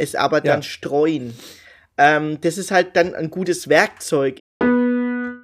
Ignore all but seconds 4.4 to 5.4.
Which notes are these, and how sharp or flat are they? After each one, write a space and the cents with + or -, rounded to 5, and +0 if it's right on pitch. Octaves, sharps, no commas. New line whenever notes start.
B3 -15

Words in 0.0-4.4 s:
es aber dann Ja. streuen. Ähm, das ist halt dann ein gutes Werkzeug,